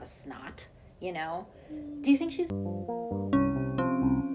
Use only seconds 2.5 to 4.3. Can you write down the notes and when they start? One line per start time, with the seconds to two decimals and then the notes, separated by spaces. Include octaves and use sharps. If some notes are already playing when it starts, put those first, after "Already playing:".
Already playing: G2
2.66 F3
2.88 A#3
3.11 G2
3.33 C2 C#4
3.56 C3
3.78 F3 C4
4.02 C2